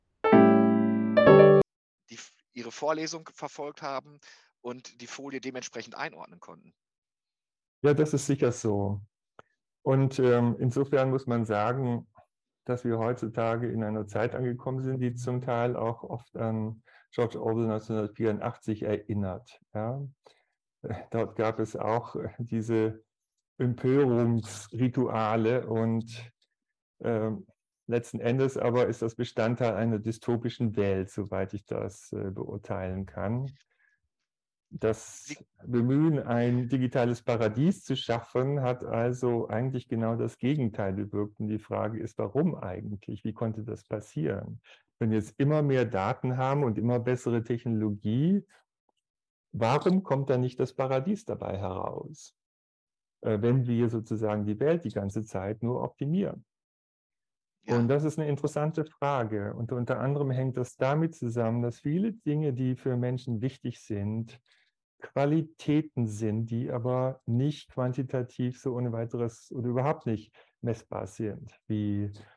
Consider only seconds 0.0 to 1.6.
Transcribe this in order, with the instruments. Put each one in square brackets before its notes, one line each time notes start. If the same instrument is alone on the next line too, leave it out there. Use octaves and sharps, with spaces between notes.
[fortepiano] A4
[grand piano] A2 G3 C#4 [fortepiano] E4 G4
[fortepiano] D5
[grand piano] D3 G3 D4 G4 B4 [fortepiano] A4 C#5
[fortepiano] D5